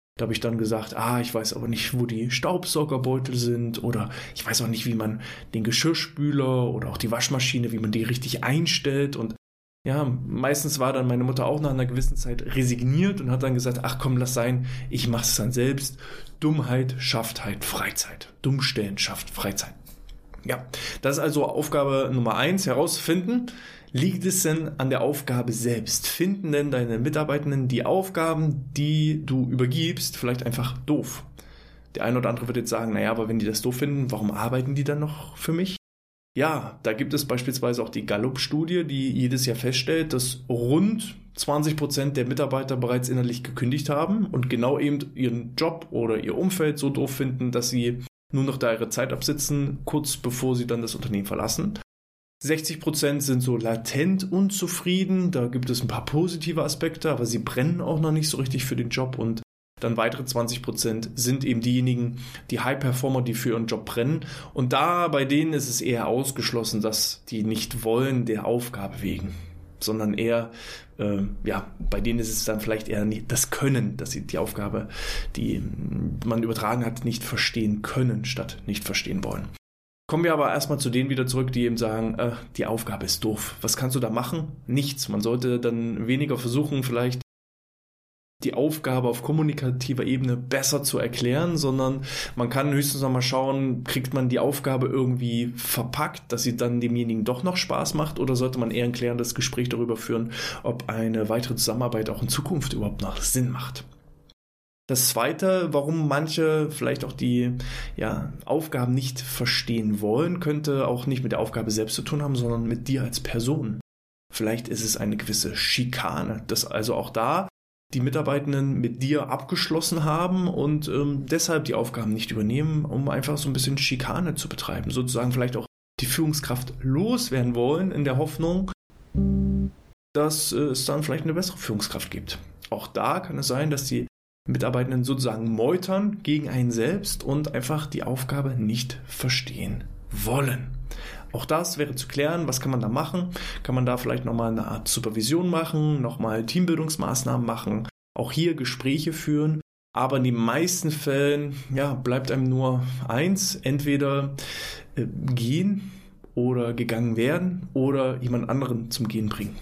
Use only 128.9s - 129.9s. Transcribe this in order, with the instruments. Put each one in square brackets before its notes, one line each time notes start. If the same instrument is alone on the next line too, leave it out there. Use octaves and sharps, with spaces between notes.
[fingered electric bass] C#2 G3